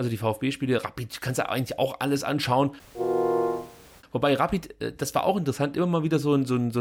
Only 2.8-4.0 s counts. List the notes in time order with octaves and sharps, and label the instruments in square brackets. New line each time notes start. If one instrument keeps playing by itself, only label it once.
[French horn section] B2 E3 F4 F#4 A#4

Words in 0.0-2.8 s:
Also die VfB-Spiele, Rapid, kannst du eigentlich auch alles anschauen.